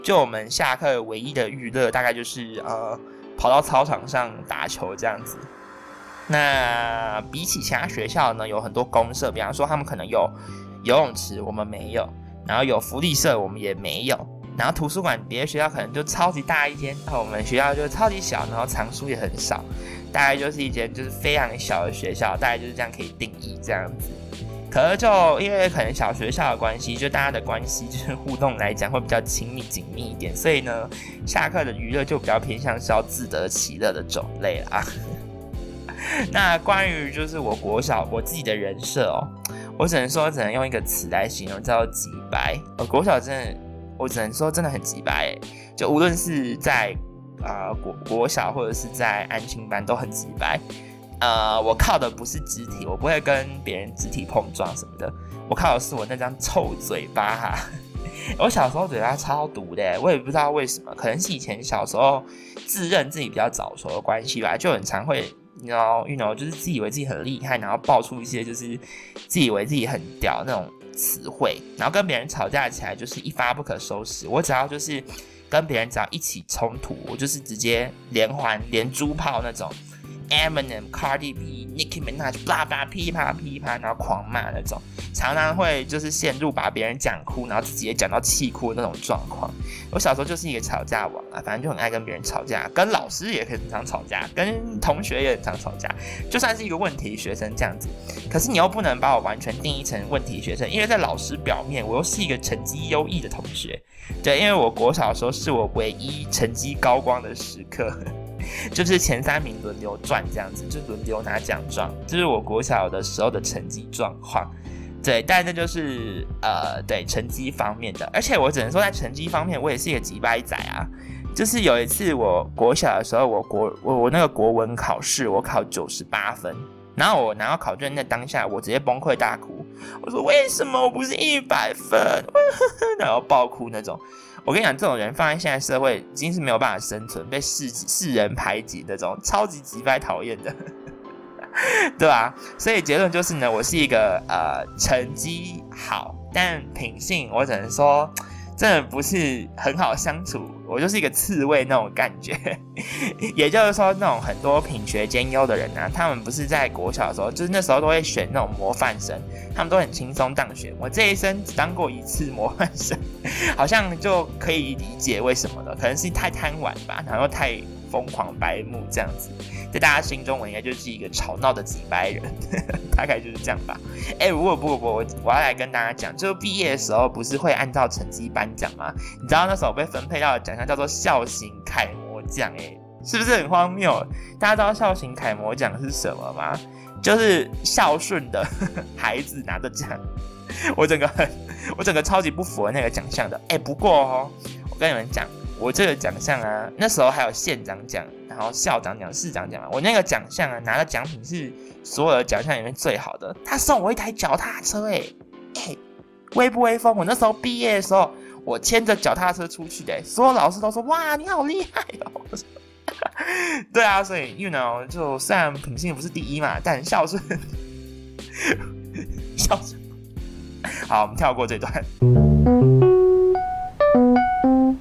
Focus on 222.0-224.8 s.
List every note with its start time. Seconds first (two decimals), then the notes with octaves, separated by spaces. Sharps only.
222.02 B2
222.15 D2
222.46 B3
222.61 C3
222.82 F#4
223.35 F#5
223.80 D5
223.95 B3
224.16 F#5
224.44 C4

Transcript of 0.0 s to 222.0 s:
就我们下课唯一的娱乐，大概就是呃跑到操场上打球这样子。那比起其他学校呢，有很多公社，比方说他们可能有游泳池，我们没有；然后有福利社，我们也没有；然后图书馆，别的学校可能就超级大一间，那我们学校就超级小，然后藏书也很少。大概就是一间就是非常小的学校，大概就是这样可以定义这样子。可是就因为可能小学校的关系，就大家的关系就是互动来讲会比较亲密紧密一点，所以呢，下课的娱乐就比较偏向是要自得其乐的种类啦。那关于就是我国小我自己的人设哦，我只能说只能用一个词来形容，叫做“极白”。我国小真的，我只能说真的很极白，就无论是在啊国国小或者是在安亲班都很极白。呃，我靠的不是肢体，我不会跟别人肢体碰撞什么的，我靠的是我那张臭嘴巴哈。我小时候嘴巴超毒的，我也不知道为什么，可能是以前小时候自认自己比较早熟的关系吧，就很常会，然后，you know，就是自以为自己很厉害，然后爆出一些就是 自以为自己很屌那种词汇，然后跟别人吵架起来就是一发不可收拾。我只要就是跟别人只要一起冲突，我就是直接连环连珠炮那种。Eminem、Cardi B、Nicki Minaj，叭叭噼啪噼啪，然后狂骂那种，常常会就是陷入把别人讲哭，然后自己也讲到气哭的那种状况。我小时候就是一个吵架王啊，反正就很爱跟别人吵架，跟老师也很常吵架，跟同学也很常吵架，就算是一个问题学生这样子。可是你又不能把我完全定义成问题学生，因为在老师表面，我又是一个成绩优异的同学。对，因为我国小的时候是我唯一成绩高光的时刻。就是前三名轮流转这样子，就轮流拿奖状，这是我国小的时候的成绩状况。对，但这就是呃，对成绩方面的。而且我只能说，在成绩方面，我也是一个几百仔啊。就是有一次我国小的时候，我国我我那个国文考试，我考九十八分，然后我拿到考卷那当下，我直接崩溃大哭，我说为什么我不是一百分？然后爆哭那种。我跟你讲，这种人放在现在社会，已经是没有办法生存，被世世人排挤那种，超级极败讨厌的，对吧？所以结论就是呢，我是一个呃成绩好，但品性我只能说。真的不是很好相处，我就是一个刺猬那种感觉。也就是说，那种很多品学兼优的人呢，他们不是在国小的时候，就是那时候都会选那种模范生，他们都很轻松当选。我这一生只当过一次模范生，好像就可以理解为什么了，可能是太贪玩吧，然后太疯狂白目这样子。在大家心中，我应该就是一个吵闹的几百人，大概就是这样吧。哎，不过不不，我我要来跟大家讲，就毕业的时候不是会按照成绩颁奖吗？你知道那时候被分配到的奖项叫做孝行楷模奖，哎，是不是很荒谬？大家知道孝行楷模奖是什么吗？就是孝顺的孩子拿的奖。我整个很，我整个超级不符合那个奖项的。哎，不过哦，我跟你们讲。我这个奖项啊，那时候还有县长奖，然后校长奖、市长奖。我那个奖项啊，拿的奖品是所有的奖项里面最好的。他送我一台脚踏车，哎，威不威风？我那时候毕业的时候，我牵着脚踏车出去的，所有老师都说：“哇，你好厉害哦！” 对啊，所以 you know，就虽然品性不是第一嘛，但孝顺，孝顺。好，我们跳过这段。